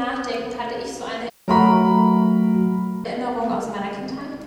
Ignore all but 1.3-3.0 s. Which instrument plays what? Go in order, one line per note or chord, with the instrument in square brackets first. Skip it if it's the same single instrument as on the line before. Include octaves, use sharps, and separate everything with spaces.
[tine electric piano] F#3 A3 F#4 [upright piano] A#4 A#5 B5